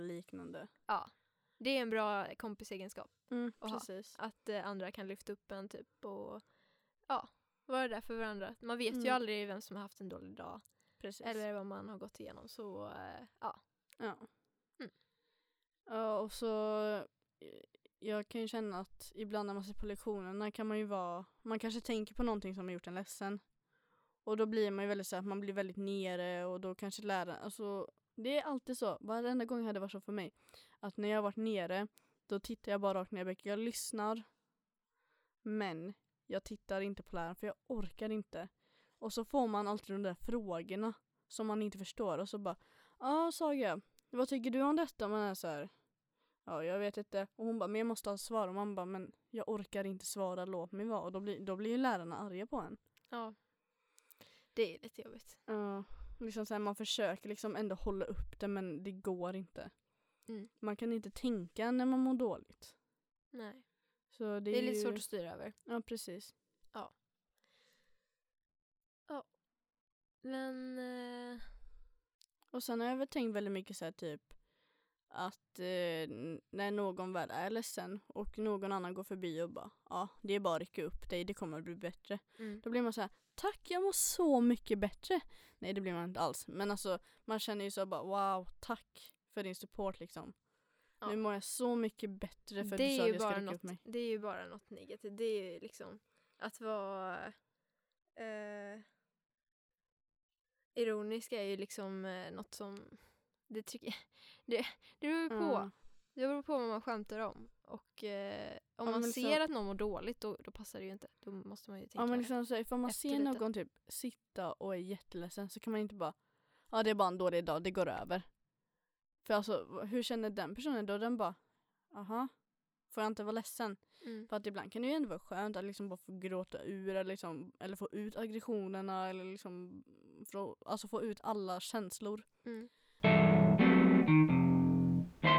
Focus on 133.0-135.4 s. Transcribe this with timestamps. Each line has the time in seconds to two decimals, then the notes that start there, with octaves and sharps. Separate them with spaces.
133.04 B1 G2 E3 A4 E5
133.59 F#3 G3 A3 B3 C4
134.08 D#3
134.29 F2 C3
135.23 D#2 E4 C5 E5 C6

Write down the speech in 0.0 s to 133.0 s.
liknande. Ja. Det är en bra kompisegenskap. Mm, Aha. precis. Att eh, andra kan lyfta upp en typ och ja, vara där för varandra. Man vet ju Mm. aldrig vem som har haft en dålig dag. precis. Eller vad man har gått igenom. Så eh, ja. Ja. Ja och så eh, jag kan ju känna att ibland när man ser på lektionerna kan man ju vara, man kanske tänker på någonting som har gjort en ledsen. Och då blir man ju väldigt så att man blir väldigt nere och då kanske läraren, alltså det är alltid så, varenda gång har det varit så för mig. Att när jag har varit nere, då tittar jag bara rakt ner i bänken. Jag lyssnar, men jag tittar inte på läraren för jag orkar inte. Och så får man alltid de där frågorna som man inte förstår och så bara, ja ah, Saga, vad tycker du om detta? Man är så här, ja jag vet inte. Och hon bara, men jag måste ha svar. Och man bara, men jag orkar inte svara, låt mig vara. Och då blir, då blir ju lärarna arga på en. ja. Det är lite jobbigt. Ja, liksom så här, man försöker liksom ändå hålla upp det men det går inte. Mm. Man kan inte tänka när man mår dåligt. Nej. Så det, Det är lite ju... svårt att styra över. Ja, precis. Men eh, Och sen har jag väl tänkt väldigt mycket så här typ att eh, när någon väl är ledsen och någon annan går förbi och bara ja, det är bara att rycka upp dig, det kommer att bli bättre. mm. Då blir man så här, tack jag mår så mycket bättre. Nej det blir man inte alls. Men alltså man känner ju så bara wow, tack för din support liksom. Ja. Nu mår jag så mycket bättre för det, du sa att jag ska rycka något, upp mig. det är ju bara något negativt. Det är ju liksom att vara eh, ironisk är ju liksom eh, något som det tycker det, det beror på. Ja. Det beror på vad man skämtar om. Och eh, om Ja, man men ser liksom- att någon mår dåligt då, då passar det ju inte. Då måste man ju tänka Ja men liksom så ifall man ser lite. någon typ sitta och är jätteledsen så kan man inte bara ja det är bara en dålig dag, det går över. För alltså hur känner den personen då? Den bara aha, får jag inte vara ledsen? Mm. För att ibland kan det ju ändå vara skönt att liksom bara få gråta ur eller, liksom, eller få ut aggressionerna eller liksom få, alltså få ut alla känslor. Mm.